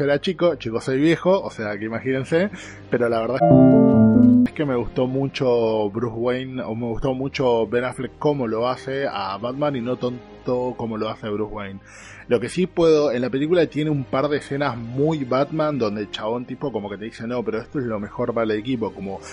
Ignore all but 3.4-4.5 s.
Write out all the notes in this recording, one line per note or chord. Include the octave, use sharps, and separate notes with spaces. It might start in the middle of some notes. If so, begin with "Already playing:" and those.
Already playing: E3 D5 F5
C3
A3
A2
B3